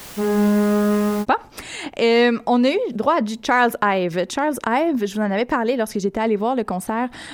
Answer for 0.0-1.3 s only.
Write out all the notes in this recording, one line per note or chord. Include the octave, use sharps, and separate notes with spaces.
G#3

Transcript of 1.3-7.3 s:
pas, euh, on a eu droit à du Charles Ive. Charles Ive, je vous en avais parlé lorsque j'étais allée voir le concert